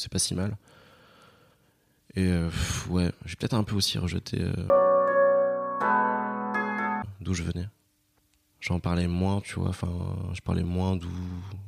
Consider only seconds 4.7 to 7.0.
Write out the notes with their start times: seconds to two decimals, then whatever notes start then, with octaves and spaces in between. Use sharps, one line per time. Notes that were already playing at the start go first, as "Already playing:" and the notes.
Already playing: B2 F#3 C#4 D5
5.07 C#5
5.80 B2 G#3 B3 A4
6.54 G#4
6.78 A4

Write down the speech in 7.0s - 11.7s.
d'où je venais. J'en parlais moins, tu vois, enfin je parlais moins d'où